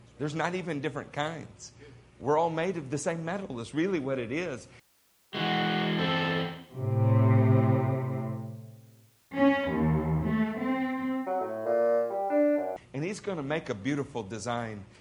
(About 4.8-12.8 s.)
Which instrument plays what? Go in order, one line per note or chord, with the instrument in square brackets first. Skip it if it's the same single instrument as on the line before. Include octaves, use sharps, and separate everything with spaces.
[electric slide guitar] E3 G#3 [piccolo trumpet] F#4
[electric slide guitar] E2 C4 [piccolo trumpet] A4
[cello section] A2 C3
C#4
D#2
A3
C4
[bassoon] F#3
A2
A#2
G3
D4
F#2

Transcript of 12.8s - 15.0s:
And He's going to make a beautiful design